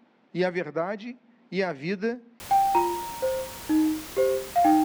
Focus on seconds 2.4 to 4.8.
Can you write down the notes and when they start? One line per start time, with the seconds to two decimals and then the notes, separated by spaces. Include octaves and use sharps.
2.51 G5
2.75 F4 A#5
3.22 C5
3.69 D#4
4.17 G4 C5
4.56 F5
4.64 D#4 G5